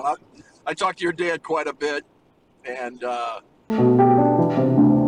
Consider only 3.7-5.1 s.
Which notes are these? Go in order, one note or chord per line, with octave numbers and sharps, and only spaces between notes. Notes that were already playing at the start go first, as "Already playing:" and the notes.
Already playing: A3
B2
G4
D4
E3
C3
D2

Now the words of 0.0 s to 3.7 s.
And I, I talked to your dad quite a bit. And uh,